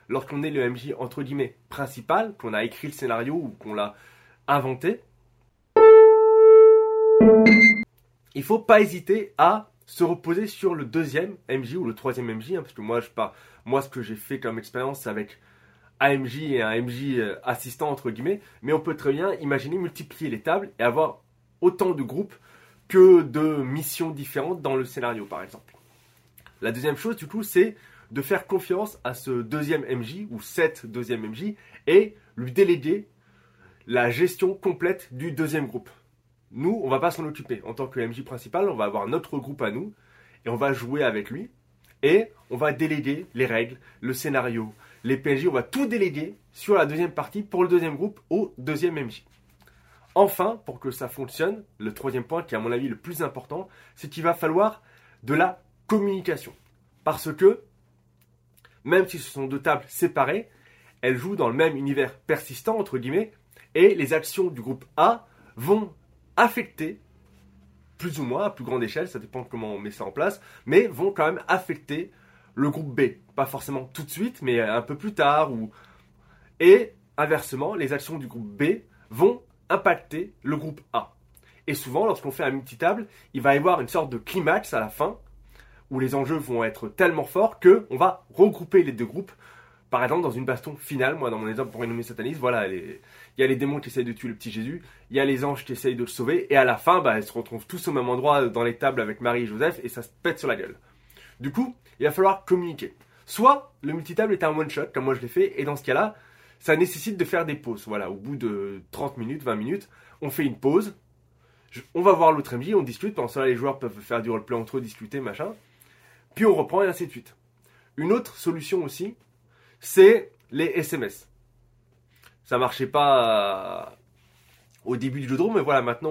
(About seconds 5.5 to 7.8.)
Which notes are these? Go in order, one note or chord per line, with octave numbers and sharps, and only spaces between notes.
A4
A3
C7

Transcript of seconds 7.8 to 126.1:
il faut pas hésiter à se reposer sur le deuxième MJ ou le troisième MJ, hein, parce que moi, je pas, moi, ce que j'ai fait comme expérience, avec un MJ et un MJ euh, assistant entre guillemets, mais on peut très bien imaginer multiplier les tables et avoir autant de groupes que de missions différentes dans le scénario, par exemple. La deuxième chose, du coup, c'est de faire confiance à ce deuxième MJ ou cette deuxième MJ et lui déléguer la gestion complète du deuxième groupe. Nous, on va pas s'en occuper. En tant que MJ principal, on va avoir notre groupe à nous et on va jouer avec lui et on va déléguer les règles, le scénario, les PNJ, on va tout déléguer sur la deuxième partie pour le deuxième groupe au deuxième MJ. Enfin, pour que ça fonctionne, le troisième point qui est à mon avis le plus important, c'est qu'il va falloir de la communication. Parce que, même si ce sont deux tables séparées, elles jouent dans le même univers persistant, entre guillemets, et les actions du groupe A vont affecter, plus ou moins à plus grande échelle, ça dépend comment on met ça en place, mais vont quand même affecter le groupe B. Pas forcément tout de suite, mais un peu plus tard. Ou... Et inversement, les actions du groupe B vont impacter le groupe A. Et souvent, lorsqu'on fait un multitable, il va y avoir une sorte de climax à la fin, où les enjeux vont être tellement forts qu'on va regrouper les deux groupes par exemple, dans une baston finale, moi, dans mon exemple pour nommer sataniste, voilà, il y a les démons qui essayent de tuer le petit Jésus, il y a les anges qui essayent de le sauver, et à la fin, bah, ils se retrouvent tous au même endroit dans les tables avec Marie et Joseph, et ça se pète sur la gueule. Du coup, il va falloir communiquer. Soit le multitable est un one-shot, comme moi je l'ai fait, et dans ce cas-là, ça nécessite de faire des pauses. Voilà, au bout de 30 minutes, 20 minutes, on fait une pause, on va voir l'autre MJ, on discute, pendant cela les joueurs peuvent faire du roleplay entre eux, discuter, machin, puis on reprend et ainsi de suite. Une autre solution aussi, c'est les SMS. Ça marchait pas euh, au début du jeu de rôle, mais voilà, maintenant,